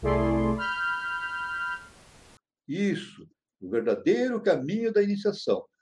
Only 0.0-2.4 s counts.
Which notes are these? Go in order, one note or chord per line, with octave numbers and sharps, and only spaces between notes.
C2 A3 E4 G#4 D5 C6
B5 F6 G6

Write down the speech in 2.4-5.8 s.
isso, o verdadeiro caminho da iniciação.